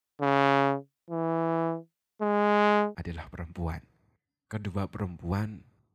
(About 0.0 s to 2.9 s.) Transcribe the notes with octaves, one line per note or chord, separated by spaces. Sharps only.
C#3
E3
G#3